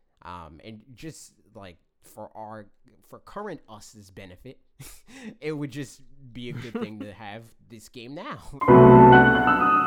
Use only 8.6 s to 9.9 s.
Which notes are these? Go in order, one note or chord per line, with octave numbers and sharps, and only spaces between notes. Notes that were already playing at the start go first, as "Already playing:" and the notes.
C6
C2 B2 F#3 A3 B4 B5
A4 A5
F#5 F#6
F#6
E6
D#6